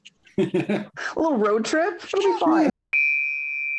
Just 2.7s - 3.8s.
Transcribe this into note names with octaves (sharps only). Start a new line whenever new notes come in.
D7 D#7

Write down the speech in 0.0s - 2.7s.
A little road trip? It'll be fine.